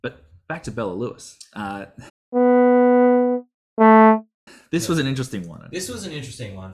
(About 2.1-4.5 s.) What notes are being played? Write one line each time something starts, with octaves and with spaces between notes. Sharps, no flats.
B3
A3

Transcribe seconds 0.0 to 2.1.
But back to Bella Lewis. Uh,